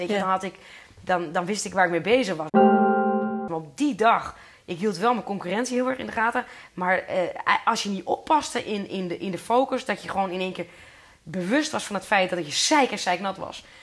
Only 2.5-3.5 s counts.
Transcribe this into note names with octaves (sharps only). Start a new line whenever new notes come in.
G#3 A3 G4 C5 G5 F6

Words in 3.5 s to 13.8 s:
Maar op die dag, ik hield wel mijn concurrentie heel erg in de gaten. Maar eh, als je niet oppaste in, in, de, in de focus, dat je gewoon in één keer bewust was van het feit dat je zeik en zeiknat was.